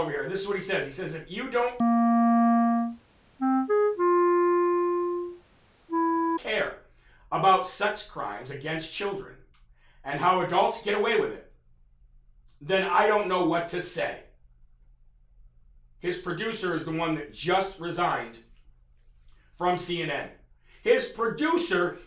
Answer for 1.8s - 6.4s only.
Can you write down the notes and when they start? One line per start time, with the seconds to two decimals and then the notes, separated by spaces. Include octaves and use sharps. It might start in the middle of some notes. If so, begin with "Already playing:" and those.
Already playing: A#3
3.41 C4
3.69 G#4
3.97 F4
5.91 E4